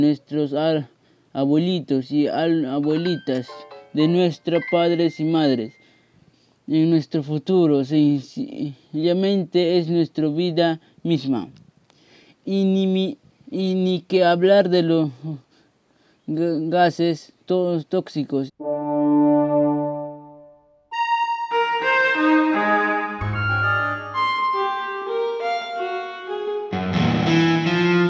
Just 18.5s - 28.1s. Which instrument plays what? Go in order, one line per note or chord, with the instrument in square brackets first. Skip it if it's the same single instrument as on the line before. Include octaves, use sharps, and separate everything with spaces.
[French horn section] D3 D4
[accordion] A#5
[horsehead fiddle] A#4
C5
D#4
G#3
[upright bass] G#2 [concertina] E4 F#4 C5 [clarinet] C#6
[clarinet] F6
[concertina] C#4 F#4 G5
G#4 D5 D#5
[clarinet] D4
[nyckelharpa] C6
G4
A#4
F5
F#4
G#4
[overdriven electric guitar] F#2
E2 A#2
E3
F3